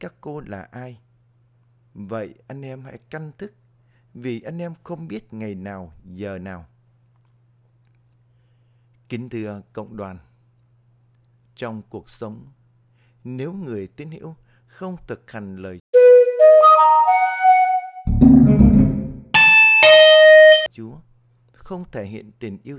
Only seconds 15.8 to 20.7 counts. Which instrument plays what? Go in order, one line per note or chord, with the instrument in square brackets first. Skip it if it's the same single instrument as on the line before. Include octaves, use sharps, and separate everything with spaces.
[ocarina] B4
D#5
D#6
A#5
F#5
F#5
[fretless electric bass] D1
D2 A#3 C4 C#4
C#3 G#3
C2 G2 G#3 A#3
D1 D2 A2 C3
[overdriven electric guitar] A5
D#5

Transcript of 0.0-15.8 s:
các cô là ai. Vậy anh em hãy canh thức, vì anh em không biết ngày nào, giờ nào. Kính thưa cộng đoàn, trong cuộc sống, nếu người tín hữu không thực hành lời